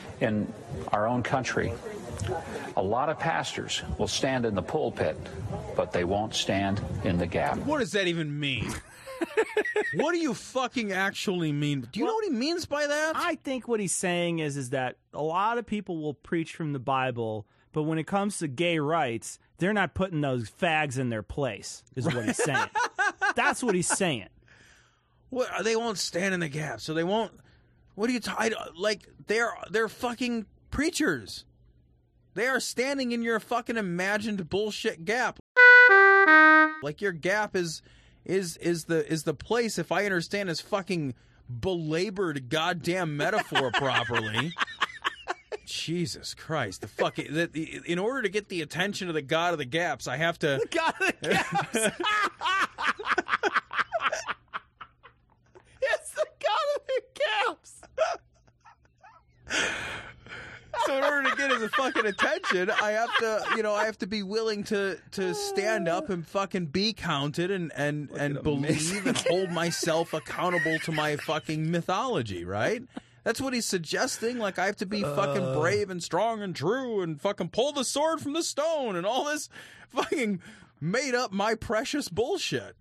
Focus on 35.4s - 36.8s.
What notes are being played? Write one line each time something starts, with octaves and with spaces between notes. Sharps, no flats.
B4
G4
D#4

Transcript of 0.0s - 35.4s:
in our own country, a lot of pastors will stand in the pulpit, but they won't stand in the gap. What does that even mean? what do you fucking actually mean? Do you know what he means by that? I think what he's saying is is that a lot of people will preach from the Bible, but when it comes to gay rights, they're not putting those fags in their place. Is what he's saying. That's what he's saying. What they won't stand in the gap, so they won't. What are you talking? Like they're they're fucking preachers. They are standing in your fucking imagined bullshit gap.